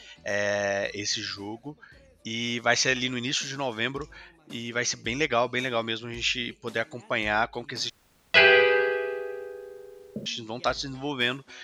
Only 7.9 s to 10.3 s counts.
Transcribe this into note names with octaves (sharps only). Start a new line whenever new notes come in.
G4 G#4 B4 E5